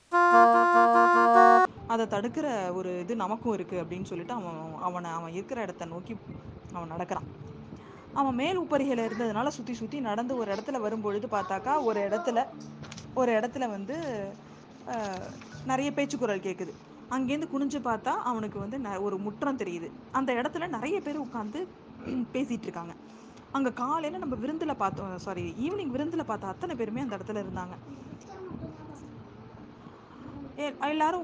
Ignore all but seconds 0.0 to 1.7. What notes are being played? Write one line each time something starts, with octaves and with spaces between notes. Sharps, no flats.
F4
A#3
F4
A#3
F4
A#3
F#4